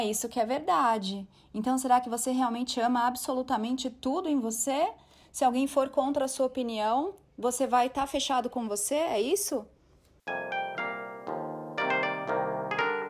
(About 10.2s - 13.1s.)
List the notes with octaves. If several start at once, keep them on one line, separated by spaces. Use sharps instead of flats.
F2 C3 G3 A#3 G#5
G5
C2 A#2 G3 A#3 F5
D#2 D3 F3
C3 D#3 G3 A#3 D5
C5
D5
C2 C3 D#3 A#3
G#4
D3 G3 D4 A#4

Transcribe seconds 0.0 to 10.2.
isso que é verdade. Então, será que você realmente ama absolutamente tudo em você? Se alguém for contra a sua opinião, você vai estar tá fechado com você? É isso?